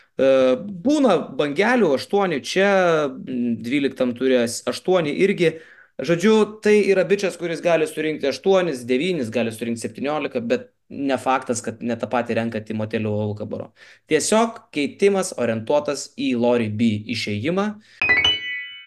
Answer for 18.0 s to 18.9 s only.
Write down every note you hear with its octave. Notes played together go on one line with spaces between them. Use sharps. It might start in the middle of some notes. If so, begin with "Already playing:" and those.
D#7
B6
C#7
F#7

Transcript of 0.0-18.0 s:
E, būna bangelių 8 čia, 12 turės 8 irgi. Žodžiu, tai yra bičias, kuris gali surinkti 8, 9, gali surinkti 17, bet ne faktas, kad ne tą patį renka Timotelių Aukabaro. Tiesiog keitimas orientuotas į Lori B išėjimą